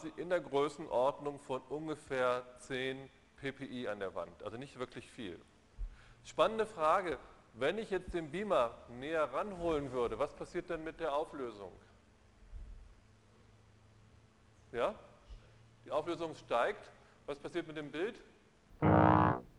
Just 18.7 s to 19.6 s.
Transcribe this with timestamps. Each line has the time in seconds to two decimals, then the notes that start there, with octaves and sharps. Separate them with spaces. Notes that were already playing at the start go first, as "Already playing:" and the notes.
18.82 B1 F2 G#2 D#3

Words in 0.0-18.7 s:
Sie in der Größenordnung von ungefähr 10 ppi an der Wand. Also nicht wirklich viel. Spannende Frage, wenn ich jetzt den Beamer näher ranholen würde, was passiert denn mit der Auflösung? Ja? Die Auflösung steigt. Was passiert mit dem Bild?